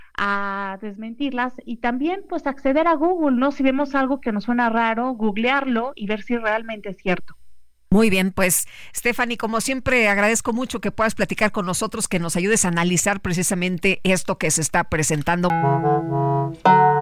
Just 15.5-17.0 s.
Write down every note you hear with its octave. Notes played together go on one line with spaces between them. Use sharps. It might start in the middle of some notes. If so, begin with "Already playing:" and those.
Already playing: E3
C#3
D3
C#3
D3 F#3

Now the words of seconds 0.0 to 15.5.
a desmentirlas y también pues acceder a Google, ¿no? Si vemos algo que nos suena raro, googlearlo y ver si realmente es cierto. Muy bien, pues Stephanie, como siempre, agradezco mucho que puedas platicar con nosotros, que nos ayudes a analizar precisamente esto que se está presentando.